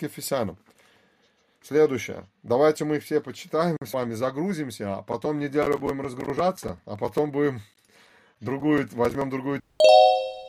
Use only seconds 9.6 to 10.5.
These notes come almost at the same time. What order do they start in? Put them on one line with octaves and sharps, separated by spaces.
D#5 C5 F#5